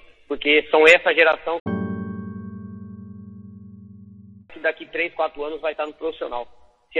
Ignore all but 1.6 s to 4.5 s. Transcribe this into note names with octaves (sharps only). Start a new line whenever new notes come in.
F#2 A2 G3 A3 C#6 G6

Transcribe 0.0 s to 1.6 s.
porque são essa geração